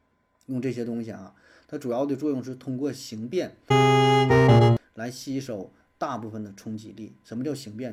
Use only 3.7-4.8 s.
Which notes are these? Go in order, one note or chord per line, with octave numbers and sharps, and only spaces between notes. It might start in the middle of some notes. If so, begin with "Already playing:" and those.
Already playing: C3 G#4
C3 A#4
A#2 G#4
G#4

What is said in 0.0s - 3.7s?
用这些东西啊，它主要的作用是通过形变